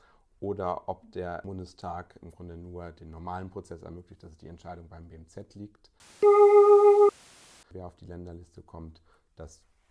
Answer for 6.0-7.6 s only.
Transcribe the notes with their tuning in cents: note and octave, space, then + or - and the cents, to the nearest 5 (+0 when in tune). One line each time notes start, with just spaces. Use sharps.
G#4 -20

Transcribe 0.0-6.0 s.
oder ob der Bundestag im Grunde nur den normalen Prozess ermöglicht, dass die Entscheidung beim BMZ liegt.